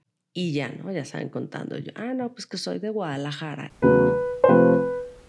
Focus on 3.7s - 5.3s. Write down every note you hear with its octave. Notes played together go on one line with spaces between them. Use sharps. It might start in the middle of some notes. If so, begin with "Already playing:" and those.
E2 C#3 F#3 A3 B4
C5
C3 F3 A3 C4 B4